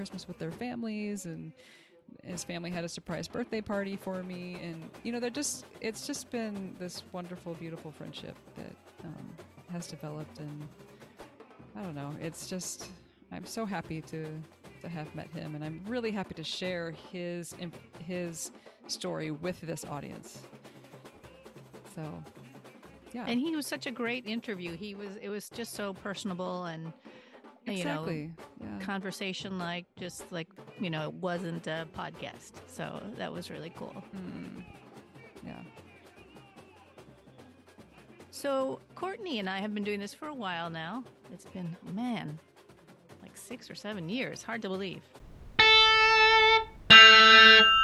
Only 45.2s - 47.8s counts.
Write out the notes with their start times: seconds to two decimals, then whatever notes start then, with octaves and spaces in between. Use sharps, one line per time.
45.60 A4
46.91 A3 E6 G6 F7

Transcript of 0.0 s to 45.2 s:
Christmas with their families and his family had a surprise birthday party for me. And you know they're just it's just been this wonderful beautiful friendship that um, has developed. And i don't know it's just i'm so happy to to have met him. And i'm really happy to share his his story with this audience. So yeah. And he was such a great interview. He was it was just so personable and exactly. you know, yeah. conversation like just like, you know, it wasn't a podcast. So that was really cool. Mm. Yeah. So Courtney and I have been doing this for a while now. It's been, man, like six or seven years. Hard to believe.